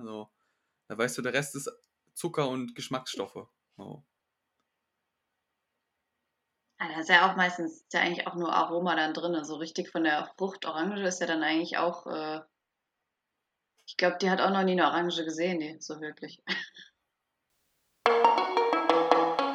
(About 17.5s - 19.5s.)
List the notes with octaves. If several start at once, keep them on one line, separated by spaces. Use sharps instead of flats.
A#3
A#5
F#4
A#4
E4
E3
E3
C#4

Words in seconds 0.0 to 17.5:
Also, da weißt du, der Rest ist Zucker und Geschmacksstoffe. Oh. Ah, da ist ja auch meistens ist ja eigentlich auch nur Aroma dann drin. So richtig von der Frucht Orange ist ja dann eigentlich auch. Äh, ich glaube, die hat auch noch nie eine Orange gesehen, die so wirklich.